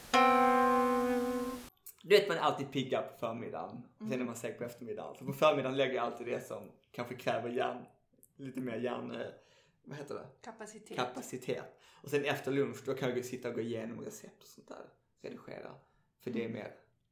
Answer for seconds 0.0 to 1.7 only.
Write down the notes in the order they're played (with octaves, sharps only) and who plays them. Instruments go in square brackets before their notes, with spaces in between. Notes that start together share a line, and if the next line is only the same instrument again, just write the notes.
[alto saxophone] B3 [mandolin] C4 [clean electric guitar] F#5 G5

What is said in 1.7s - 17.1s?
du vet man är alltid piggad på förmiddagen, sen är man seg på eftermiddagen. Så på förmiddagen lägger jag alltid det som kanske kräver hjärn, lite mer hjärn, eh, vad heter det? Kapacitet. kapacitet. Och sen efter lunch då kan jag sitta och gå igenom recept och sånt där. Redigera. För det är mer,